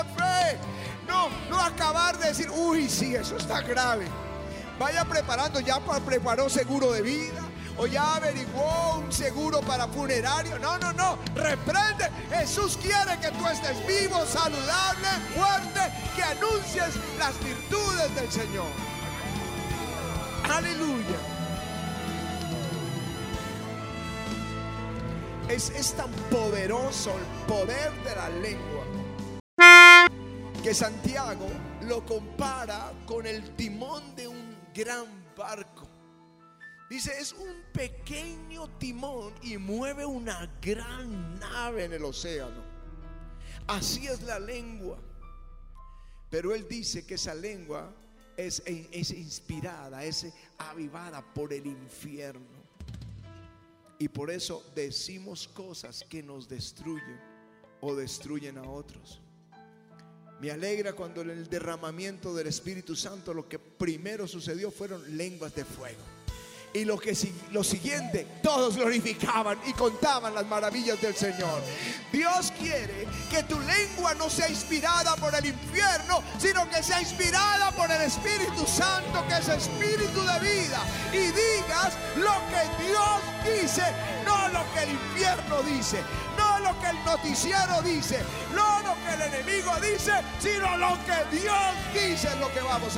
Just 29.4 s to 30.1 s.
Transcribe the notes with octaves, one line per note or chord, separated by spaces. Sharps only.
F4